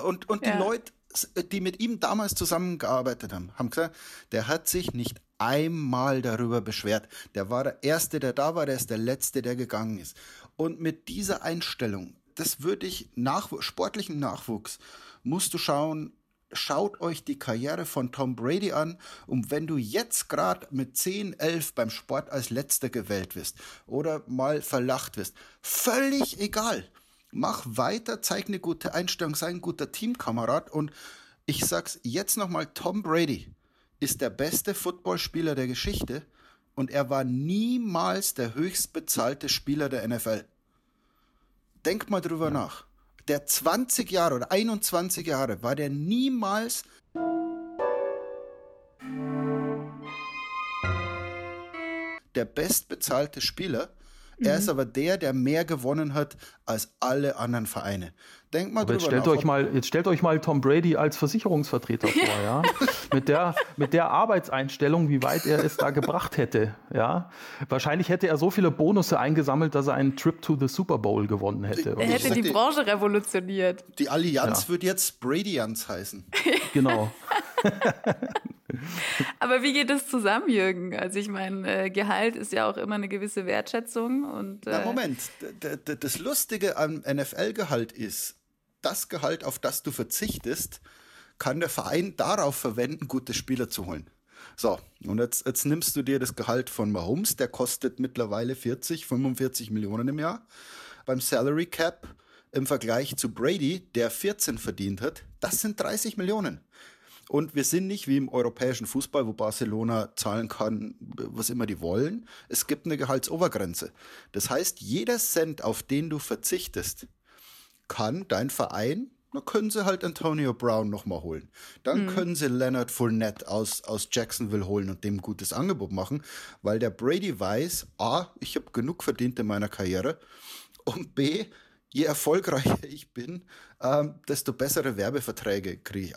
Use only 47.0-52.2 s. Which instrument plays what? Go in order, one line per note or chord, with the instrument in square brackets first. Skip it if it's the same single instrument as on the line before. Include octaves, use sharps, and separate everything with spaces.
[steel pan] E4 F5
G4 B4 C#5 D5 A5
[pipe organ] D3 A3 [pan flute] C4
[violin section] C6 D#6
[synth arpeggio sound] F#2 F6 B6 [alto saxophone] F4 [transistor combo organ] C5
[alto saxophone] E4 [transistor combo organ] B5 C#6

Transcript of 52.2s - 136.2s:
der bestbezahlte Spieler. Er mhm. ist aber der, der mehr gewonnen hat als alle anderen Vereine. Denkt mal aber drüber jetzt stellt nach. Euch mal, jetzt stellt euch mal Tom Brady als Versicherungsvertreter vor, ja. mit der, mit der Arbeitseinstellung, wie weit er es da gebracht hätte, ja. Wahrscheinlich hätte er so viele Bonusse eingesammelt, dass er einen Trip to the Super Bowl gewonnen hätte. Er hätte die Branche revolutioniert. Die Allianz ja. wird jetzt Bradyans heißen. Genau. Aber wie geht das zusammen, Jürgen? Also ich meine, äh, Gehalt ist ja auch immer eine gewisse Wertschätzung und. Äh Na Moment, das Lustige am NFL-Gehalt ist, das Gehalt, auf das du verzichtest, kann der Verein darauf verwenden, gute Spieler zu holen. So, und jetzt, jetzt nimmst du dir das Gehalt von Mahomes, der kostet mittlerweile 40, 45 Millionen im Jahr. Beim Salary Cap im Vergleich zu Brady, der 14 verdient hat, das sind 30 Millionen. Und wir sind nicht wie im europäischen Fußball, wo Barcelona zahlen kann, was immer die wollen. Es gibt eine Gehaltsobergrenze. Das heißt, jeder Cent, auf den du verzichtest, kann dein Verein, dann können sie halt Antonio Brown nochmal holen. Dann mhm. können sie Leonard Fournette aus, aus Jacksonville holen und dem ein gutes Angebot machen, weil der Brady weiß, A, ich habe genug verdient in meiner Karriere und B, je erfolgreicher ich bin, ähm, desto bessere Werbeverträge kriege ich.